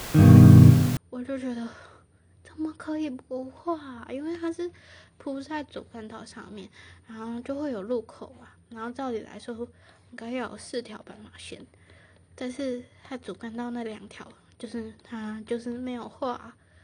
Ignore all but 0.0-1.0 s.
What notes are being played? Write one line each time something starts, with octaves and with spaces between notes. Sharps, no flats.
G2 B2 D#3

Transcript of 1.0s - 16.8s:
我就觉得怎么可以不画？因为它是铺在主干道上面，然后就会有路口嘛。然后照理来说应该要有四条斑马线，但是它主干道那两条就是它就是没有画，